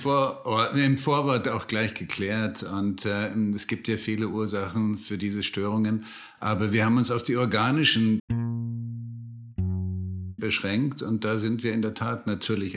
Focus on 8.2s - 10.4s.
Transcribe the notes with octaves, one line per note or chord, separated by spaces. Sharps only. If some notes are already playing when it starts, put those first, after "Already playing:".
A#2
F#2